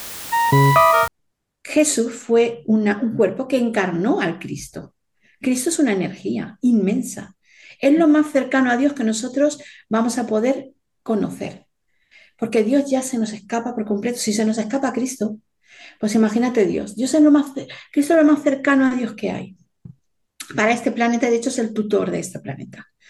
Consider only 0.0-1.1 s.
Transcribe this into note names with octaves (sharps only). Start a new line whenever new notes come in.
A#5
C#3 B5
E5 D6 D#6
A#4